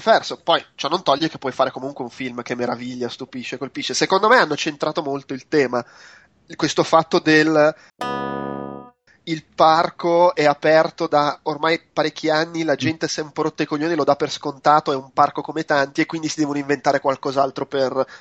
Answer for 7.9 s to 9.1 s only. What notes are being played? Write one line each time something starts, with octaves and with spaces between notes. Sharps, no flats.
C#2 B3